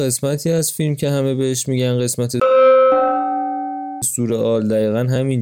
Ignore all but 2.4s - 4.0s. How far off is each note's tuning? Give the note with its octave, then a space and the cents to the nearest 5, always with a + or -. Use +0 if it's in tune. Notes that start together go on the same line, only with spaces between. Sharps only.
C5 +0 E6 -20
D4 -35 G5 -40